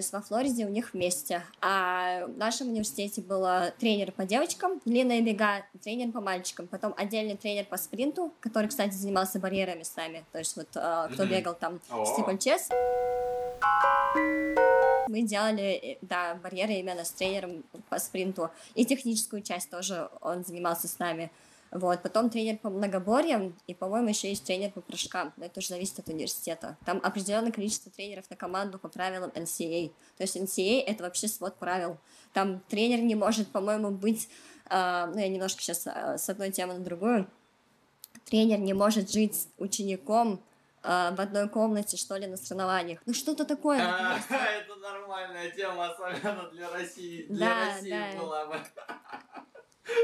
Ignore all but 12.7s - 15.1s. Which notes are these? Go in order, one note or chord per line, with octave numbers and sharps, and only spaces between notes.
B4 F#5
G#5 C6 C#6 E6 F#6
C#5 B5 C6 D6 G6
D#4 C#5 B6
A#4 C5 F#5 A#5 F#6
G5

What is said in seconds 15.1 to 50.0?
мы делали, э, да, барьеры именно с тренером по спринту. И техническую часть тоже он занимался с нами. Вот. Потом тренер по многоборьям, и, по-моему, еще есть тренер по прыжкам. Но это уже зависит от университета. Там определенное количество тренеров на команду по правилам NCAA. То есть NCAA— это вообще свод правил. Там тренер не может, по-моему, быть... Э, ну, я немножко сейчас с одной темы на другую. Тренер не может жить с учеником в одной комнате, что ли, на соревнованиях. Ну, что-то такое. А, это нормальная тема, особенно для России. Для России была бы.